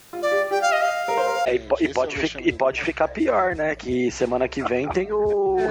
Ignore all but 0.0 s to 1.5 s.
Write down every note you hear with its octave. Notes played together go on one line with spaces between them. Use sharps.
F4
D5
G4
G4 G5
F5
D#5
F5
A#4
C5
A#4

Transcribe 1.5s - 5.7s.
É, e, e pode é fi- vexame e pode ficar pior, né? Que semana que vem tem o,